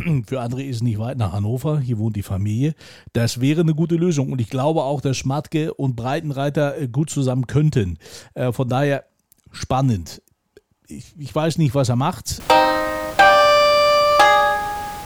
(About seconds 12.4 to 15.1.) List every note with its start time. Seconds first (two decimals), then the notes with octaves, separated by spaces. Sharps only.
12.50 C4 D#4
13.19 C#3 D5 G5
14.19 G#4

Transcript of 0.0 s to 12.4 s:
für andere ist es nicht weit nach Hannover, hier wohnt die Familie. Das wäre eine gute Lösung und ich glaube auch, dass Schmatke und Breitenreiter äh, gut zusammen könnten. Äh, von daher spannend ich, ich, weiß nicht, was er macht.